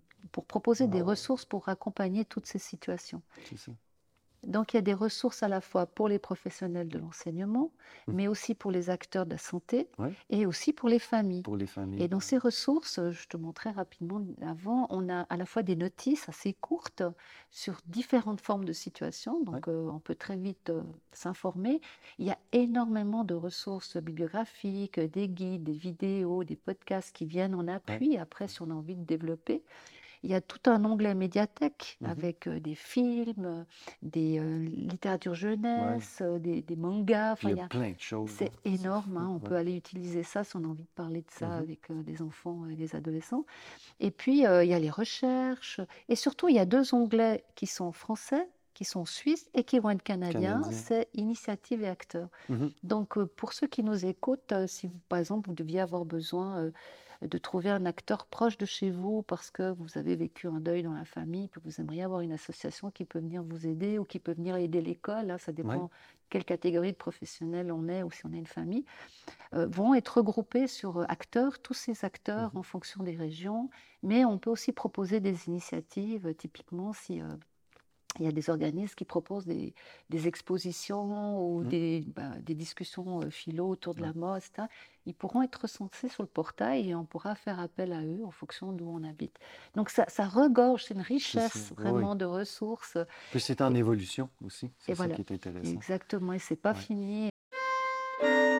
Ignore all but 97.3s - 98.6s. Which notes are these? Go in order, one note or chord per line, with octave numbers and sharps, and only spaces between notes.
C5
C4 D4 A4 D5 A#5